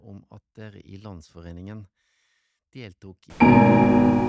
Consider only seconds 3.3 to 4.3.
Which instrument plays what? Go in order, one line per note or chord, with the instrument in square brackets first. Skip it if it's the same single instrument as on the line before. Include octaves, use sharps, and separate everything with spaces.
[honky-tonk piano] G#1 B2 G#5 A#5 D7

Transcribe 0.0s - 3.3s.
om at dere i Landsforeningen deltok